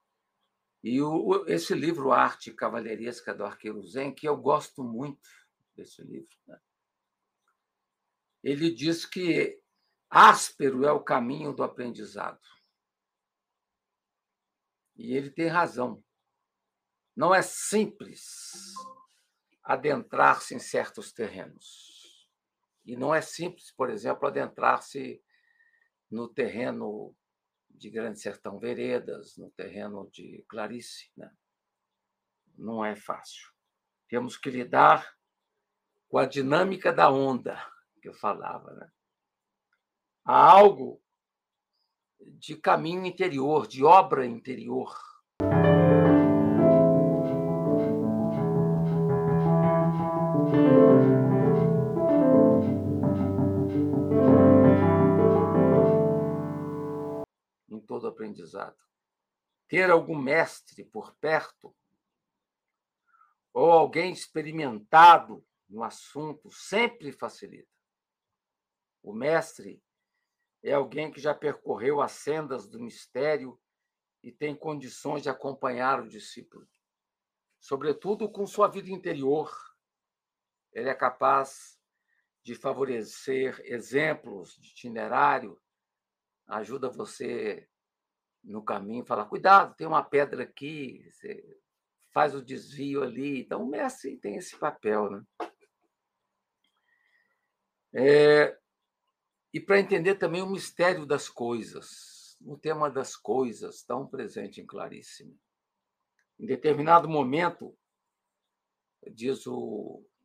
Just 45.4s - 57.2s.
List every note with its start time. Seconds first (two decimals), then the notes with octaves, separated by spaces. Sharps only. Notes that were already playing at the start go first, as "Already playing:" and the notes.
Already playing: G2 E4 A4
45.51 E2
45.64 D3 D5
45.77 C5
45.86 D3 A4
46.04 E3 D4 G4
46.22 A2
46.40 A2
46.58 E2 C4 E4
46.76 E2
46.94 D3
47.12 E3
47.30 E2
47.48 E3
47.65 A2 A3 D4
47.84 A2
48.02 A2
48.19 E3
48.37 E2
48.55 E2
48.73 E2
48.92 E2
49.09 E2
49.28 E2
49.45 E3
49.63 E3
49.81 E3
49.99 E3
50.16 E3
50.34 D3
50.52 D3 D4
50.65 D3 C4
50.77 A3
50.88 C3 G3
51.06 C3
51.24 E3
51.31 G3
51.42 E2 A3
51.60 E2
51.77 E2
51.96 E3 E4
52.09 E3 D4
52.21 C4
52.31 A2 A3 D4
52.50 G2
52.67 G2
52.86 D3
53.03 G2 G3
53.21 G2
53.38 G2
53.57 G2
53.75 D3
53.93 G2
54.11 D3 A3
54.19 C4
54.28 G2 A3
54.37 G3 C4
54.46 D3
54.64 G2 G3
54.82 E3
55.00 G2
55.18 E3 A3
55.35 E3 A3
55.54 E3 G3 C4
55.72 D3 A3 D4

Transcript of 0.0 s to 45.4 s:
E o, esse livro Arte Cavalheiresca do Arqueiro Zen, que eu gosto muito desse livro, né? ele diz que áspero é o caminho do aprendizado. E ele tem razão. Não é simples adentrar-se em certos terrenos. E não é simples, por exemplo, adentrar-se no terreno de Grande Sertão Veredas, no terreno de Clarice. Né? Não é fácil. Temos que lidar com a dinâmica da onda, que eu falava. Né? Há algo de caminho interior, de obra interior